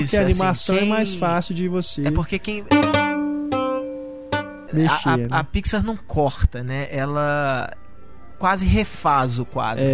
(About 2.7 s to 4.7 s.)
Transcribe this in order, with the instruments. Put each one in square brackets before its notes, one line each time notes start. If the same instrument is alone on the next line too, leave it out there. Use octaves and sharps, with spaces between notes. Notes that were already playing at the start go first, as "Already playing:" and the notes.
[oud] D4
D#4
D4
C4
D4